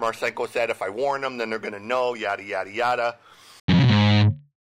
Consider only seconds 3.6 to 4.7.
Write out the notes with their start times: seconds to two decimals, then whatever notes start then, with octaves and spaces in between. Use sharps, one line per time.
3.69 F#2
3.74 F2
3.79 C#3
3.84 B2
3.89 G#2